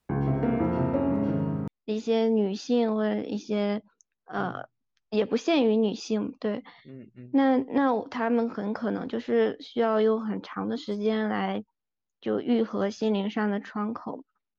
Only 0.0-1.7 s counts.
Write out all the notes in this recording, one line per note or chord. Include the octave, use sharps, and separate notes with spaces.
C#2
C3
A#3
F2
C3
C#4
G#2
D#3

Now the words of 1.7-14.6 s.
一些女性或者一些呃也不限于女性，对，嗯嗯，那那他们很可能就是需要用很长的时间来就愈合心灵上的窗口。